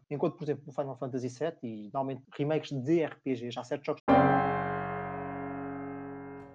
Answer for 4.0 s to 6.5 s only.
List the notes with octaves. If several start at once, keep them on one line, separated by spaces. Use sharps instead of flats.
F#1 C#3 C4 D5 G5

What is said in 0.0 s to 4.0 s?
Enquanto, por exemplo, no Final Fantasy VII e normalmente remakes de RPGs, há certos jogos